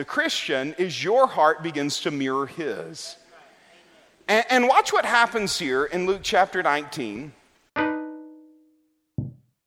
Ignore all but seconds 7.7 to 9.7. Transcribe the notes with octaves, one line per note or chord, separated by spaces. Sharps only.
D4 D#4 B4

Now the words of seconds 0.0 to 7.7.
a Christian is your heart begins to mirror his. And, and watch what happens here in Luke chapter 19,